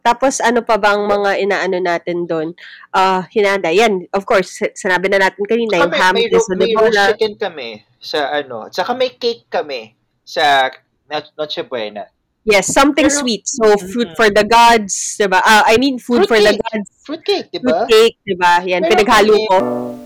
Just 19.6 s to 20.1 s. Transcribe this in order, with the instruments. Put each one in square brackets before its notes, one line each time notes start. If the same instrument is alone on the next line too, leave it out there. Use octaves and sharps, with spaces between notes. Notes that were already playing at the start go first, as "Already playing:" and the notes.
Already playing: [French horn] B2 [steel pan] B3 D4 A4 D5 F5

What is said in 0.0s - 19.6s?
Tapos ano pa bang mga inaano natin doon? Uh, hinanda. Yan, of course, sinabi na natin kanina, yung may, ham may, is may roast chicken kami sa ano. Tsaka may cake kami sa Noche Buena. Yes, something Pero, sweet. So, fruit mm-hmm. for the gods, diba? Uh, I mean, food fruit for cake. the gods. Fruit cake, diba? Fruit cake, diba? Yan, pero pinaghalo ko.